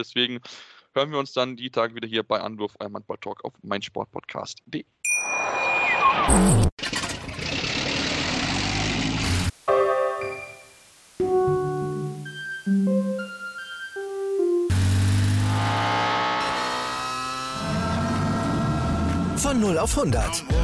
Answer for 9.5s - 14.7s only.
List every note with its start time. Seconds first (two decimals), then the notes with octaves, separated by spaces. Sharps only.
9.68 G4 C5 D5 E5 C#6 D#6
10.21 D7
11.20 F#4
11.47 D3
11.82 G#3
12.25 G6
12.66 G3
12.87 C5
13.19 F6
13.58 G6
13.96 G4
14.39 F4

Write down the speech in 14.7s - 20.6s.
Von 0 auf 100.